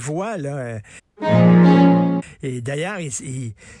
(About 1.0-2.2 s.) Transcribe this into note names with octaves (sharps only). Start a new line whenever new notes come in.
A#2 F3 G#3 D#4
C#4